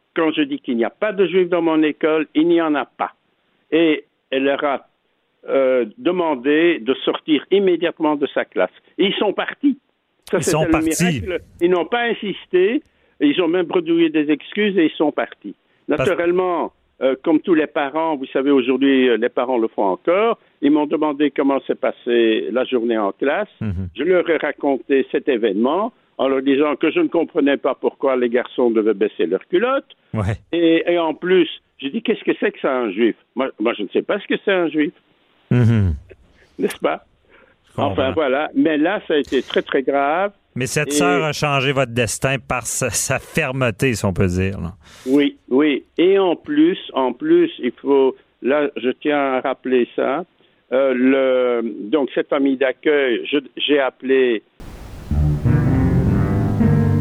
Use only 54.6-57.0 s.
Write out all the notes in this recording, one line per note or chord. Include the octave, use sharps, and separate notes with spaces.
D2
A#2 D3 E3
F1 B1 C3
D1 G#1 G2 B2
G2 D3 A3 A#3